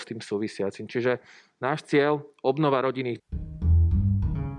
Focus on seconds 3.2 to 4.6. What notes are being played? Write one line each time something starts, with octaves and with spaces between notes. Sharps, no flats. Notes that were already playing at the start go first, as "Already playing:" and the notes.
D#3
E2
G2
D#3
C#3